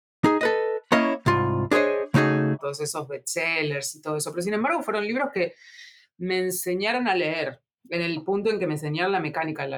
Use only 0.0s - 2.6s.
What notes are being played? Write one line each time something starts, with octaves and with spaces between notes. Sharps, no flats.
D#4 G#4
A4 B4 D#5
A#3 C#4 E4 C#5 D#5 F5
C2 G#2 F4
D4 G#4 C5 C#5 D#5
C#3 A3 D#4 F#4 G#4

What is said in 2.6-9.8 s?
Todos esos bestsellers y todo eso. Pero sin embargo fueron libros que me enseñaron a leer en el punto en que me enseñaron la mecánica de la